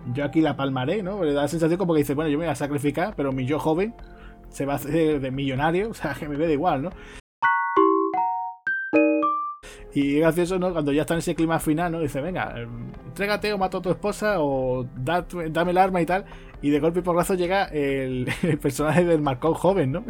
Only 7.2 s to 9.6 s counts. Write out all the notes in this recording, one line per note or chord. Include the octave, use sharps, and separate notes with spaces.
A#5 C#6 F#6 B6
E4 G4 C6 C#6
F#5 A#5
G6
D#4 A#4 D5 D#7
D6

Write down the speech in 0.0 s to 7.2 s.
yo aquí la palmaré, ¿no? Le da la sensación como que dice, bueno, yo me voy a sacrificar, pero mi yo joven se va a hacer de millonario, o sea, que me de igual, ¿no?